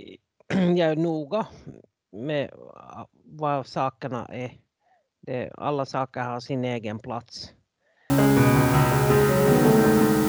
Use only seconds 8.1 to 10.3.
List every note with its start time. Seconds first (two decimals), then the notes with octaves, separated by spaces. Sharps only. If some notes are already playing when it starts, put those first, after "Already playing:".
Already playing: C#2 C#4
8.18 G#3
8.36 B2
8.55 C#2
8.73 C#2
8.91 G#3
9.09 G#2 G#4
9.28 F#3
9.37 G#4
9.46 D#3 B3
9.64 D#3 A3
9.83 G#2
10.01 G#2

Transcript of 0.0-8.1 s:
jag är noga med vad sakerna är det, alla saker har sin egen plats.